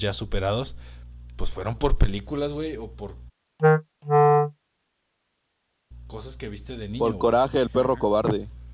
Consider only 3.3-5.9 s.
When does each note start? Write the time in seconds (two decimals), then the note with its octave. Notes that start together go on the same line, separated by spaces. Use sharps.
3.62 D#3
4.05 D3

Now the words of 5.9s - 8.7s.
cosas que viste de niño. Por coraje, el perro cobarde.